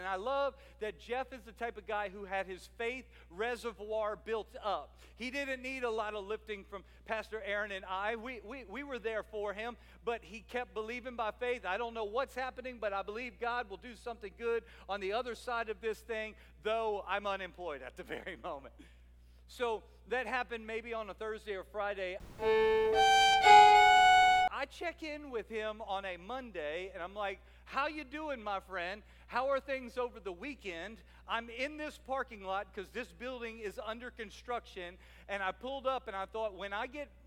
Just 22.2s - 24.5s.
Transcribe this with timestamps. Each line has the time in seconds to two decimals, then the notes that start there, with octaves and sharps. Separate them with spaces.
22.40 A3
22.95 G5
23.43 G#4 F#5
23.73 F#5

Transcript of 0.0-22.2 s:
And I love that Jeff is the type of guy who had his faith reservoir built up. He didn't need a lot of lifting from Pastor Aaron and I. We, we, we were there for him, but he kept believing by faith. I don't know what's happening, but I believe God will do something good on the other side of this thing, though I'm unemployed at the very moment. So that happened maybe on a Thursday or Friday.